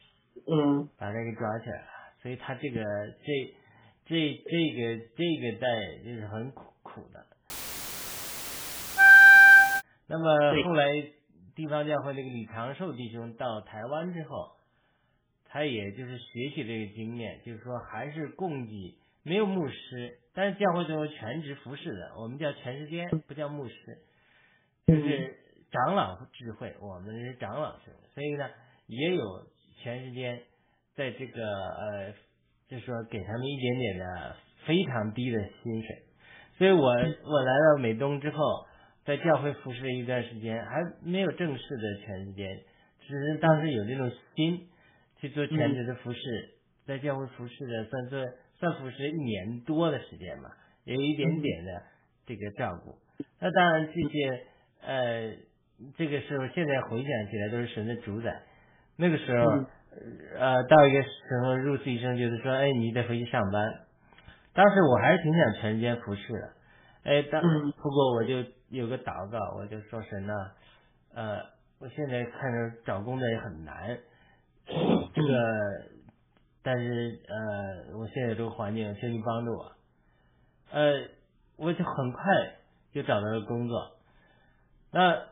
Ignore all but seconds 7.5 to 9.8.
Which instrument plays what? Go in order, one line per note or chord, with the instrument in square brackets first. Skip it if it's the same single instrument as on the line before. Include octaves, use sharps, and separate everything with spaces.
[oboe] G5